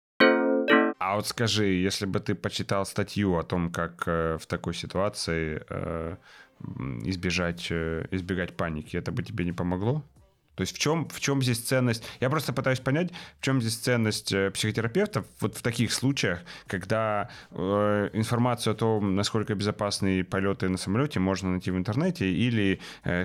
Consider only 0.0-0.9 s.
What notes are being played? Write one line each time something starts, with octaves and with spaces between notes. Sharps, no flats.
A#3 C#4 F4 A4 C5
A#3 C#4 E4 A4 D5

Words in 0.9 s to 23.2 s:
А вот скажи, если бы ты почитал статью о том, как э, в такой ситуации э, избежать, э, избегать паники, это бы тебе не помогло? То есть в чем, в чем здесь ценность? Я просто пытаюсь понять, в чем здесь ценность э, психотерапевтов вот в таких случаях, когда э, информацию о том, насколько безопасны полеты на самолете, можно найти в интернете, или э,